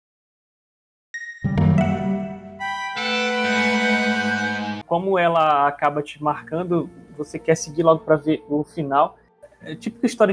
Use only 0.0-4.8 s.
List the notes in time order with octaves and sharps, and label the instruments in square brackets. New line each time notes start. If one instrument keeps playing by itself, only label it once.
[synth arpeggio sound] A#6
[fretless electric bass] C#3 G3
[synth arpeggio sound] F#2 D#3 A#3 [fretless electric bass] F#3 G3
[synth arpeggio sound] E5 F#5
[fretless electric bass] G3
[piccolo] G5 [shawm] B5
[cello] A3 B4 [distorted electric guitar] A4 [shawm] F#5 [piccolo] D7
[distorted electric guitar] G#2 [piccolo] G6